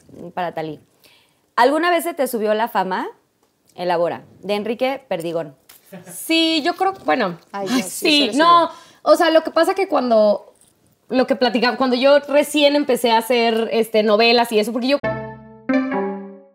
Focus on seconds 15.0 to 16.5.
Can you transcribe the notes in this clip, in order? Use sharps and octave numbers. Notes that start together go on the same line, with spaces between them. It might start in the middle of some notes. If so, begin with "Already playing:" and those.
C2 A3 A4
C4 D5
G3 C#4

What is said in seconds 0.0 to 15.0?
para Talí. ¿Alguna vez se te subió la fama? Elabora. De Enrique Perdigón. Sí, yo creo, bueno, Ay, no, sí, no, o sea, lo que pasa que cuando, lo que platicaba, cuando yo recién empecé a hacer este, novelas y eso, porque yo